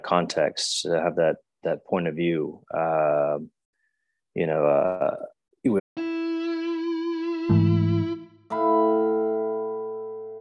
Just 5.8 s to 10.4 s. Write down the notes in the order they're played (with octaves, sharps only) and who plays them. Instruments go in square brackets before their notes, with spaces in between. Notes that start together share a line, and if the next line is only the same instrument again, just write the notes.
[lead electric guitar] E4
[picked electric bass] G#2 E3 A3
[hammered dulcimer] A2 E5 F5 B5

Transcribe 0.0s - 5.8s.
context, to have that that point of view. Uh, you know, uh, we